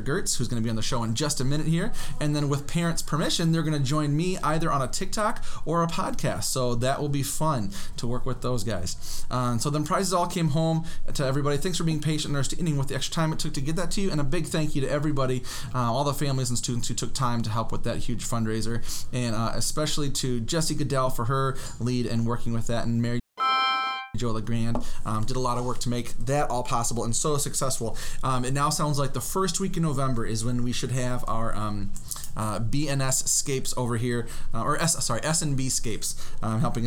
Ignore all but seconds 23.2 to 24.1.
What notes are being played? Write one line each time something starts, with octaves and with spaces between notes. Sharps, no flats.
G5 C6 E6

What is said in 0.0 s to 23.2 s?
Gertz, who's going to be on the show in just a minute here. And then, with parents' permission, they're going to join me either on a TikTok or a podcast. So that will be fun to work with those guys. Um, so then, prizes all came home to everybody. Thanks for being patient and understanding with the extra time it took to get that to you. And a big thank you to everybody, uh, all the families and students who took time to help with that huge fundraiser, and uh, especially to Jessie Goodell for her lead and working with that, and Mary